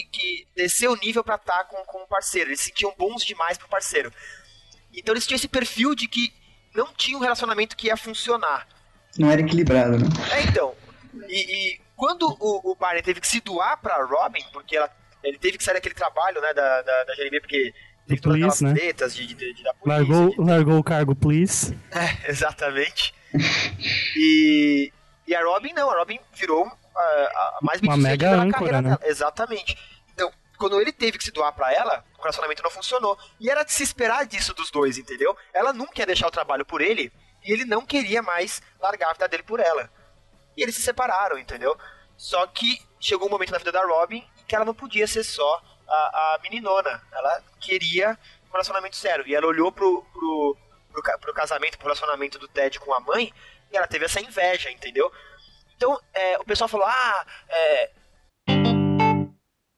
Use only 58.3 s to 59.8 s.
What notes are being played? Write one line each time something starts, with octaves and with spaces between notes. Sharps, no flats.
G2 D3 G3 C4
A#3
A4